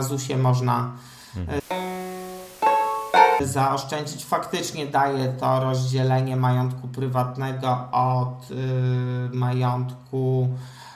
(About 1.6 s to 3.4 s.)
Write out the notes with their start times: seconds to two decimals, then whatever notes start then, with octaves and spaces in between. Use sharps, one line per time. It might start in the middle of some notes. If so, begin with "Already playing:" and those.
1.71 F#3
2.62 A4 C#5
3.14 A4 A#4 C5 F#5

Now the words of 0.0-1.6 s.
ZUS-ie można mhm.